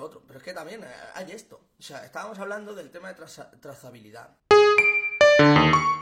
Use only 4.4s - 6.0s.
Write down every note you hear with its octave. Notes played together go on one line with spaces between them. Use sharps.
G#4
D7
D5
D3
D#2
C#6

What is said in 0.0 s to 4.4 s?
lo otro. Pero es que también eh, hay esto. O sea, estábamos hablando del tema de traza- trazabilidad.